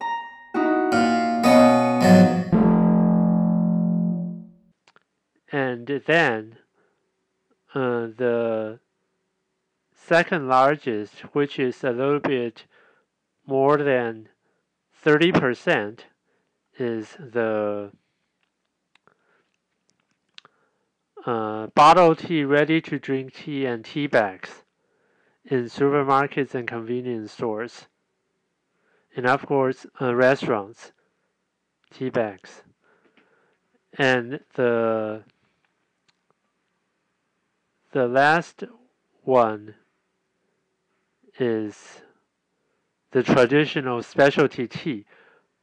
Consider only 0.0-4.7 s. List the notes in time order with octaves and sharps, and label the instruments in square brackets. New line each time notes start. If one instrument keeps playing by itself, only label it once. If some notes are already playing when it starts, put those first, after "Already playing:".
[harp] A#5
D#4 E4 F#4
[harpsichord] A#2 [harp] F5
[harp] B2 D#5 [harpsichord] B3 C#4
[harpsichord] G#2 F3 F#3
[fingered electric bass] F3 A3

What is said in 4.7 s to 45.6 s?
And then uh, the second largest, which is a little bit more than 30%, is the uh, bottle tea, ready to drink tea, and tea bags in supermarkets and convenience stores. And of course, uh, restaurants, tea bags and the the last one is the traditional specialty tea.